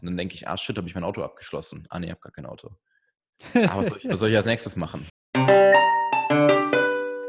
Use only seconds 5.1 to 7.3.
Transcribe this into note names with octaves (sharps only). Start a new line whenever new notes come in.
C3
G3
A#5
A5
D3
G4
B4